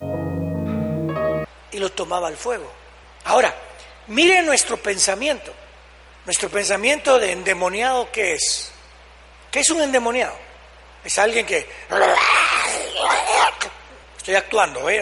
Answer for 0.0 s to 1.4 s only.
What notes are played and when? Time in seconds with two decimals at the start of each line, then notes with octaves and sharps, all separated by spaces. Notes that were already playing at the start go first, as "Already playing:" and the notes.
Already playing: F#1 D#5
0.13 E3
0.33 F#2
0.54 A3
0.75 D#3
0.95 E4
1.09 C#5
1.16 D#2 D#5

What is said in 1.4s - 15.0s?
y lo tomaba al fuego. Ahora, mire nuestro pensamiento. Nuestro pensamiento de endemoniado, ¿qué es? ¿Qué es un endemoniado? Es alguien que... Estoy actuando, ¿eh?